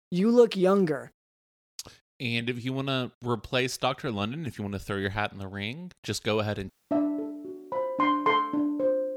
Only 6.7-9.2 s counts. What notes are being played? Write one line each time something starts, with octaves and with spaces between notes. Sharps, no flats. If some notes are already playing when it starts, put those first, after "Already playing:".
D4 E5
A4
F#4
C5 B5
D4 C6
A4 C6
D4
C5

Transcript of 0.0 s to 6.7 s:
you look younger. And if you want to replace Dr. London, if you want to throw your hat in the ring, just go ahead and